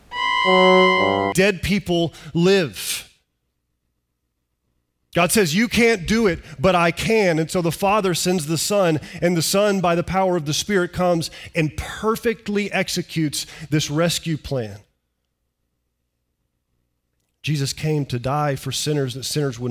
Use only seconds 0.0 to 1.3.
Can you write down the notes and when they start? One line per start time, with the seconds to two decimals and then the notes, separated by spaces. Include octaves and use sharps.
0.14 B5 C6
0.46 F#3
0.99 G2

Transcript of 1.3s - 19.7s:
dead people live. God says, You can't do it, but I can. And so the Father sends the Son, and the Son, by the power of the Spirit, comes and perfectly executes this rescue plan. Jesus came to die for sinners that sinners would